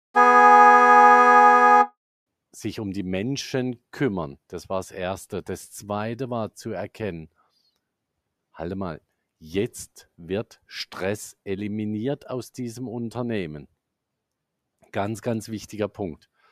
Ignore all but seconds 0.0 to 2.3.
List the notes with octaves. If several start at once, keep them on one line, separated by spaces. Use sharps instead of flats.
B3 G#4 G#5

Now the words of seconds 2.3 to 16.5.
sich um die Menschen kümmern. Das war das Erste. Das Zweite war zu erkennen, halte mal, jetzt wird Stress eliminiert aus diesem Unternehmen. Ganz, ganz wichtiger Punkt,